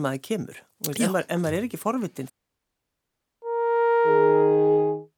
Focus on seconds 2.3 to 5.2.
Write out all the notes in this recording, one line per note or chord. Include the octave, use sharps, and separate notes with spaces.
A#4
D#3 G#4